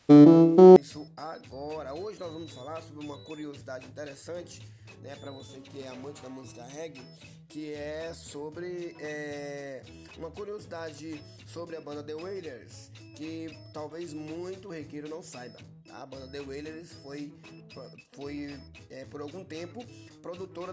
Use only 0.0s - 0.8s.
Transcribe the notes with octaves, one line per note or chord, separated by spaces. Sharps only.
D3
E3
F#3